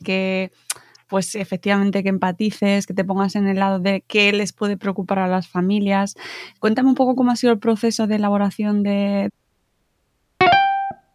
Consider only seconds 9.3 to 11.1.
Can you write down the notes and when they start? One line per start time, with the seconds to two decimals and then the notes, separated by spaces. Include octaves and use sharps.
10.41 F#4
10.47 F5
10.52 G5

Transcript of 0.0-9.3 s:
que pues efectivamente que empatices, que te pongas en el lado de qué les puede preocupar a las familias. Cuéntame un poco cómo ha sido el proceso de elaboración de,